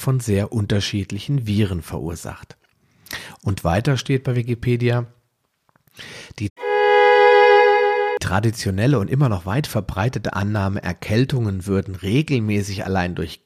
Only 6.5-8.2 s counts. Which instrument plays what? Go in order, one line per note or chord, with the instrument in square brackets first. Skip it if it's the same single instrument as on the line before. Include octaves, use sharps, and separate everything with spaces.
[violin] G#4 B4